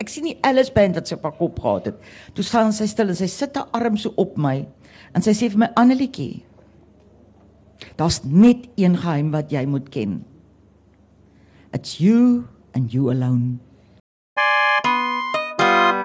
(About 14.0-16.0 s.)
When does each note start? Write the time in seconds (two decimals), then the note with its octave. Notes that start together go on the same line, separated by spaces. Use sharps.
14.37 D5 G#5 C6
14.84 B3 C6
15.34 D#5
15.59 G3 B3 F4 C6 D#6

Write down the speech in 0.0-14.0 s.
Ek sien nie Alice band wat sy op haar kop gehad het. Toe staan sy stil en sy sit haar arm so op my en sy sê vir my Annelietjie, daar's net een geheim wat jy moet ken. It's you and you alone.